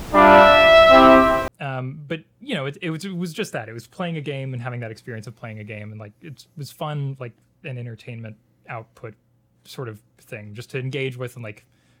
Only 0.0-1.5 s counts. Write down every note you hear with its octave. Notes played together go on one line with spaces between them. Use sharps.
G3 D4 F4 E5
C4 E4 G4